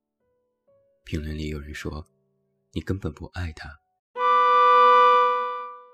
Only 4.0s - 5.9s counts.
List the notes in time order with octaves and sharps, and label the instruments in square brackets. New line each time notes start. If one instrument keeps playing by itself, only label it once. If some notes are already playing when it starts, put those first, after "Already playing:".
[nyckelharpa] B4 D6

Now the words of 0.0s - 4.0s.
评论里有人说：“你根本不爱他，